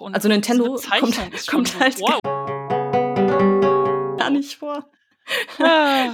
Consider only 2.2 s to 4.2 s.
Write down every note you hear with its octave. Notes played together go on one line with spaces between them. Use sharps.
C#3 C#4
C#3
C#3 B3
B3
G3 B3
C#4 D4
G3
C#3 C#4
C#3